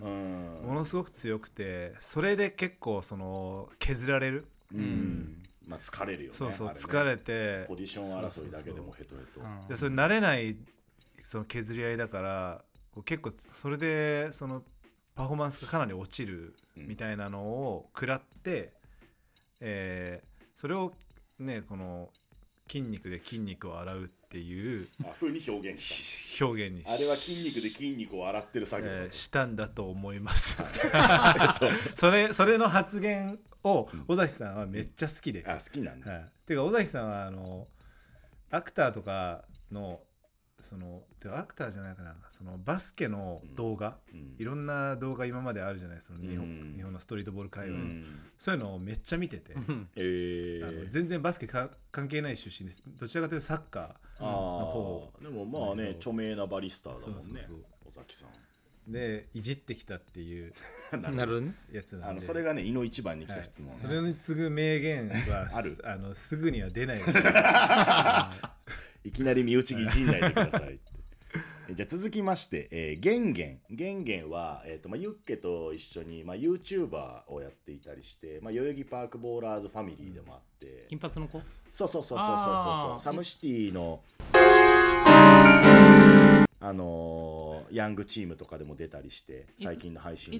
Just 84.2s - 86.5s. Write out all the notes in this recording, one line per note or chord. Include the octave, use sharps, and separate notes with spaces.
F4 F#4 G#4 C5
C#3 G3 D4 D#4 C6
F6 C#7 D7
D3 G3 G#3 C4 D4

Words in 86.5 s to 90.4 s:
あのーヤングチームとかでも出たりして最近の配信の。